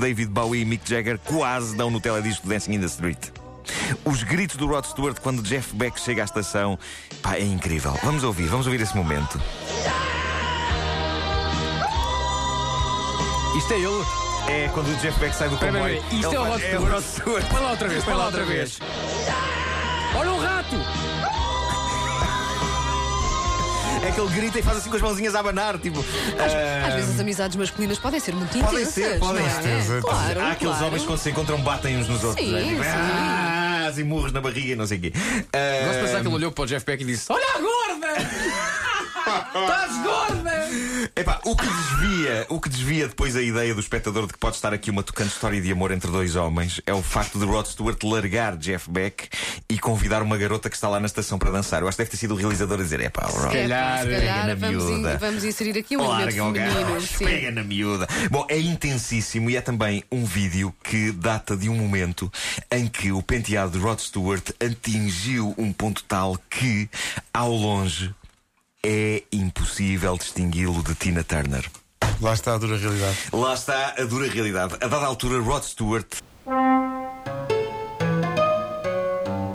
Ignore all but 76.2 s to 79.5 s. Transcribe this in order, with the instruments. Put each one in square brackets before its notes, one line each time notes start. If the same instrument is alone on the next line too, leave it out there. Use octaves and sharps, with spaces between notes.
[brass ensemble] C4
[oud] C#3
A4
E3
F4
D#5
F#3
G2